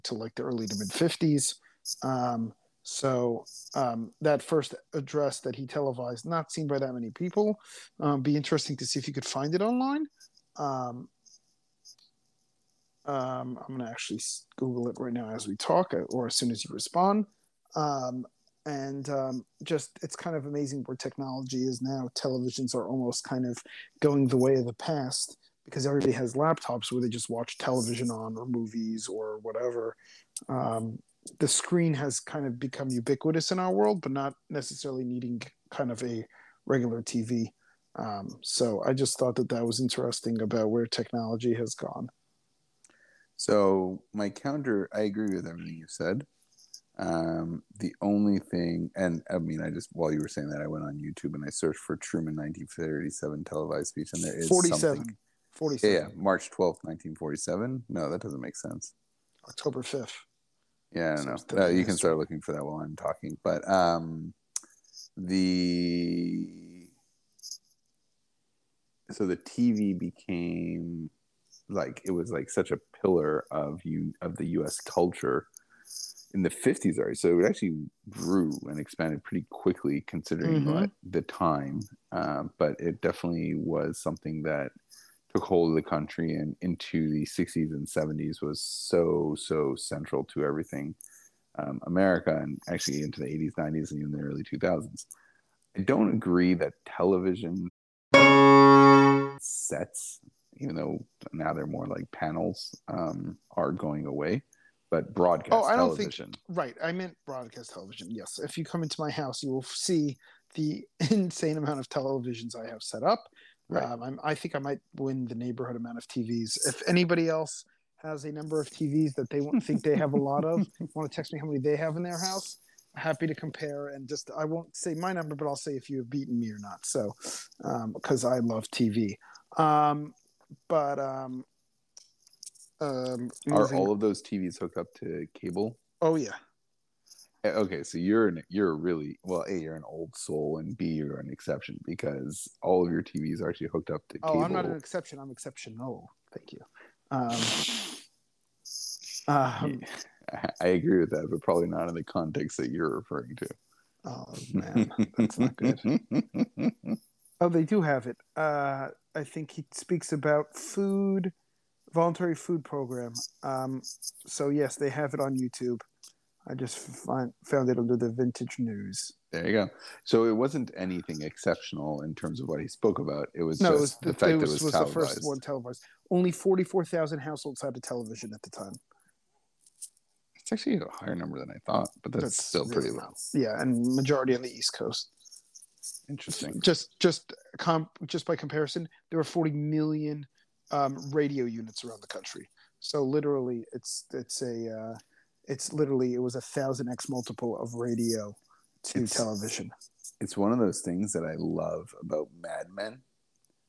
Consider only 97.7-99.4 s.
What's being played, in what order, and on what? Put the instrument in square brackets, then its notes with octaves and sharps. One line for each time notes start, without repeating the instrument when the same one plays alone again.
[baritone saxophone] C#3 [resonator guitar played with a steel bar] C#5